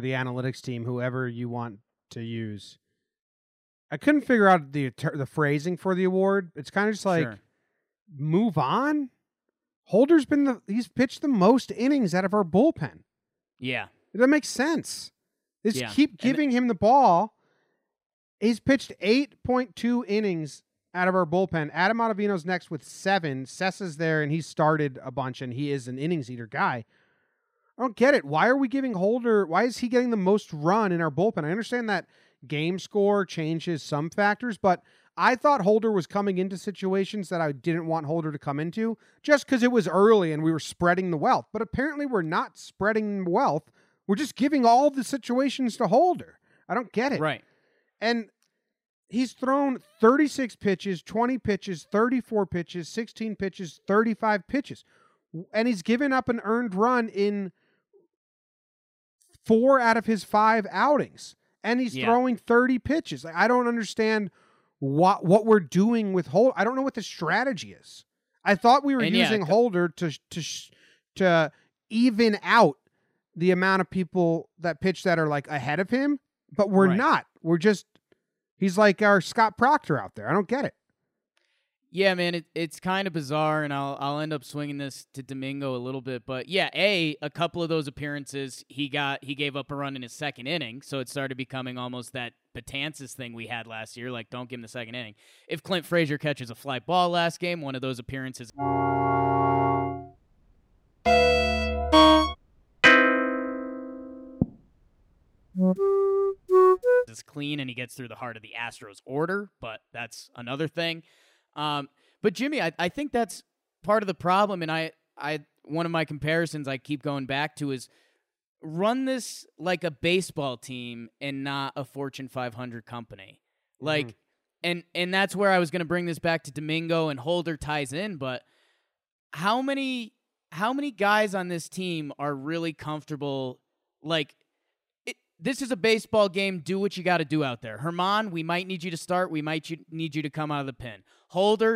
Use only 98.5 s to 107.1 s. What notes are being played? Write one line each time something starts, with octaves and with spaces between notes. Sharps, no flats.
F#2 C3 C#4 F#4 F5
D2 B4 E5 F5
D#4 C#6
C4 D#4 E4 B4
F#3
G4
F#4
B4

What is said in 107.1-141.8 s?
is clean and he gets through the heart of the Astros order, but that's another thing. Um, but Jimmy, I, I think that's part of the problem, and I I one of my comparisons I keep going back to is run this like a baseball team and not a Fortune 500 company. Like, and and that's where I was going to bring this back to Domingo and Holder ties in. But how many how many guys on this team are really comfortable? Like, it, this is a baseball game. Do what you got to do out there. German, we might need you to start. We might you, need you to come out of the pen. Holder,